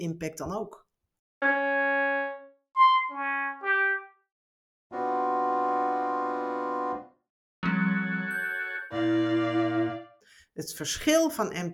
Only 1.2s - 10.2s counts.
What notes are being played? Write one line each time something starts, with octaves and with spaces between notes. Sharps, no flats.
C#4
C6
C#4
G4
B2 B3 C4 D4 F4 F#4
F3 G3 C4 F#4 A4 C#5
G6
A#2 E4 D5 F5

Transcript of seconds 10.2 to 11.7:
Het verschil van